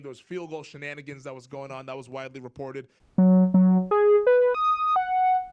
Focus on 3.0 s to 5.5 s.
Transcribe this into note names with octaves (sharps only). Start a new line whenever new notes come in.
F#3
F#3
G#4
B4
D#6
F#5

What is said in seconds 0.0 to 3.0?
There was field goal shenanigans that was going on that was widely reported.